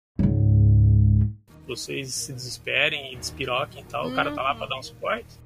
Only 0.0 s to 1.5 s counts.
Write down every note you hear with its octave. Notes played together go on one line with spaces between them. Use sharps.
C#2 G#2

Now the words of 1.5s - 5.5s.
vocês se desesperem e despiroquem e tal, uhum. o cara tá lá pra dar um suporte.